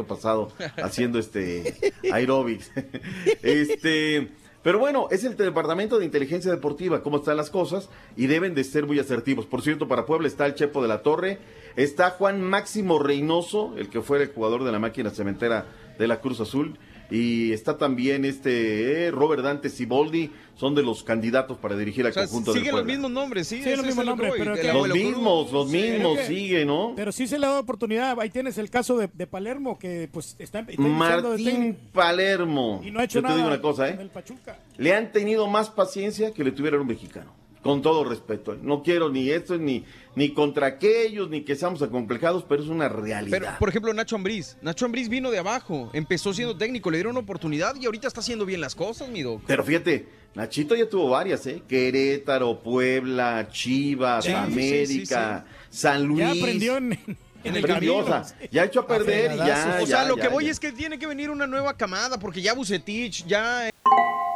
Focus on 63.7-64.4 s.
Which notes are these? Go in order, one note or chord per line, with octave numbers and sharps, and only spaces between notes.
C6
G5
F5